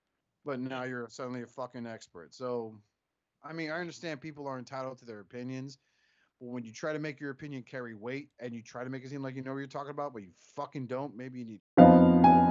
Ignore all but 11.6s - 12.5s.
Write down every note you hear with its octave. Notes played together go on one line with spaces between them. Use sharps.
F2 F3 B3 D#4 F5
G#5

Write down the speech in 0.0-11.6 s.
But now you're suddenly a fucking expert. So, I mean, I understand people are entitled to their opinions, when you try to make your opinion carry weight and you try to make it seem like you know what you're talking about, but you fucking don't, maybe you need